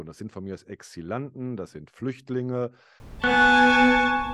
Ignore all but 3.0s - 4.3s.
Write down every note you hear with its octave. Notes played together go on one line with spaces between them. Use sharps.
B3 G#5 A5 C#6 F#6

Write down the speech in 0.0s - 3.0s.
Das sind von mir aus Exilanten, das sind Flüchtlinge,